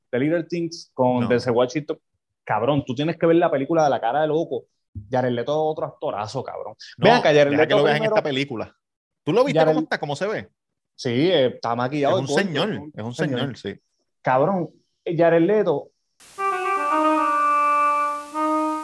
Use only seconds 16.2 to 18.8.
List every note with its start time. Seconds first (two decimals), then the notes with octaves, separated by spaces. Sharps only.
16.39 G4
16.52 F#4
16.65 G4
16.78 D4
16.91 D#4
17.04 D#4
17.17 D4
18.34 D#4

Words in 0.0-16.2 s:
The Little Things con No. Denzel Washington. Cabrón, tú tienes que ver la película de la cara de loco. Jared Leto es otro actorazo, cabrón. No, Ven acá, Jared que lo veas en esta película. ¿Tú lo viste Jared- cómo está? ¿Cómo se ve? Sí, está Es maquillado. un de corte, señor, es un señor, sí. Cabrón, Jared Leto,